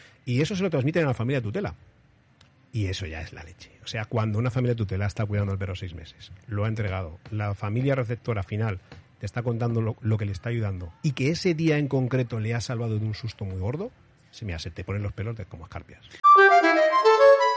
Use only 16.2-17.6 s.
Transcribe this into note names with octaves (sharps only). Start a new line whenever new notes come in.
D6
G4
F5
E4
D#5
C6
A4
C#5
B5